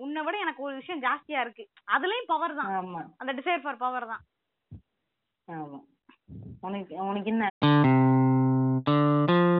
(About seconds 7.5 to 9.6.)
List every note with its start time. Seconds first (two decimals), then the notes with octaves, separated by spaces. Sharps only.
7.63 D3
7.84 C3
8.87 D3
9.29 F3